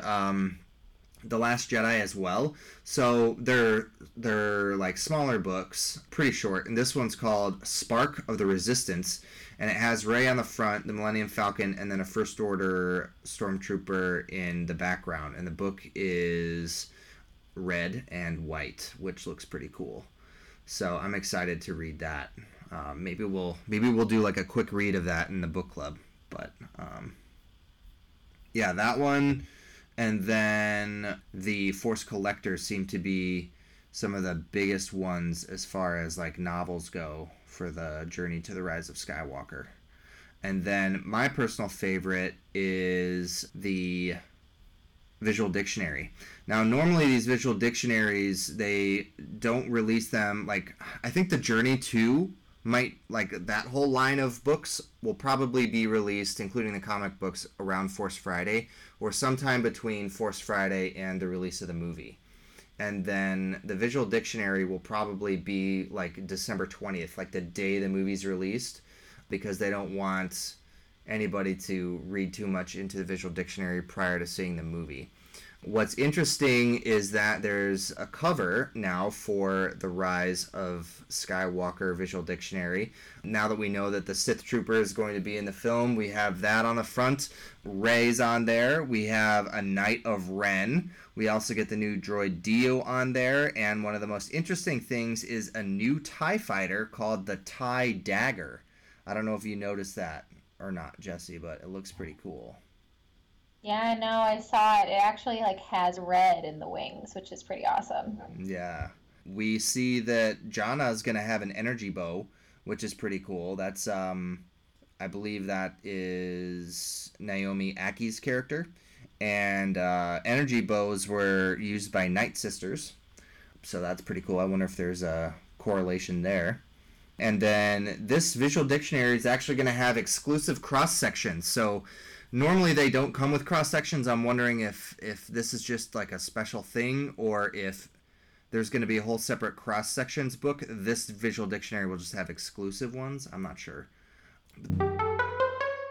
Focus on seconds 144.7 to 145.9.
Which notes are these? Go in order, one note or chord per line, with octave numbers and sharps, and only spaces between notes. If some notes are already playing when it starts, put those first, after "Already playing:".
Already playing: F#2 D#3
G4
A4
B4
C5
C#5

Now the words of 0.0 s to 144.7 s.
um, The Last Jedi as well. So they're they're like smaller books, pretty short. And this one's called Spark of the Resistance, and it has Rey on the front, the Millennium Falcon, and then a First Order stormtrooper in the background. And the book is red and white, which looks pretty cool. So I'm excited to read that. Uh, maybe we'll maybe we'll do like a quick read of that in the book club. But um, yeah, that one, and then the Force Collectors seem to be some of the biggest ones as far as like novels go for the Journey to the Rise of Skywalker. And then my personal favorite is the visual dictionary. Now, normally these visual dictionaries they don't release them like I think the Journey 2 might like that whole line of books will probably be released including the comic books around Force Friday or sometime between Force Friday and the release of the movie. And then the visual dictionary will probably be like December 20th, like the day the movie's released because they don't want anybody to read too much into the visual dictionary prior to seeing the movie. What's interesting is that there's a cover now for the Rise of Skywalker Visual Dictionary. Now that we know that the Sith Trooper is going to be in the film, we have that on the front. Rey's on there. We have a Knight of Ren. We also get the new droid D-O on there. And one of the most interesting things is a new TIE fighter called the TIE Dagger. I don't know if you noticed that or not, Jesse, but it looks pretty cool. Yeah, I know. I saw it. It actually like has red in the wings, which is pretty awesome. Yeah. We see that Jannah is going to have an energy bow, which is pretty cool. That's um I believe that is Naomi Ackie's character. And uh, energy bows were used by Night Sisters. So that's pretty cool. I wonder if there's a correlation there. And then this visual dictionary is actually going to have exclusive cross sections. So normally they don't come with cross sections. I'm wondering if if this is just like a special thing or if there's going to be a whole separate cross sections book. This visual dictionary will just have exclusive ones. I'm not sure. But